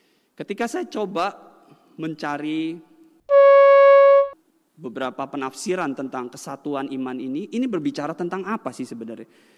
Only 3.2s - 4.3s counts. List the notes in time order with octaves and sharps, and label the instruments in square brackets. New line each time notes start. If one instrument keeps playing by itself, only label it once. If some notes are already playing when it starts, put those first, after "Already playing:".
[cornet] C#5